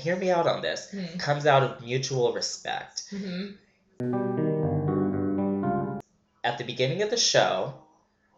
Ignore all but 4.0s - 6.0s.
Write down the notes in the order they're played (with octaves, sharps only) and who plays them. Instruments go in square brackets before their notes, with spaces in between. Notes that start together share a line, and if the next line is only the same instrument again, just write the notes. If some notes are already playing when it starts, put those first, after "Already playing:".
Already playing: [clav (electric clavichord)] B2
G3 G4
D#3
G1
G2 F#4
G2
G3
C#2 F4